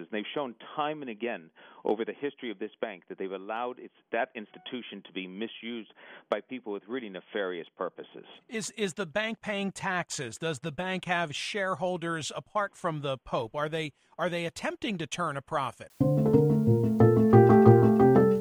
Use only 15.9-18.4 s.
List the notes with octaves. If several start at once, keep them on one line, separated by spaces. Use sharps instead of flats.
D3 C5
A3
A4
D3 A#4
A3
A#2
A3
A#2 A4
A3
A#2 G4
A3 G4
A#2 G4
A3
C3 G4
G3 A4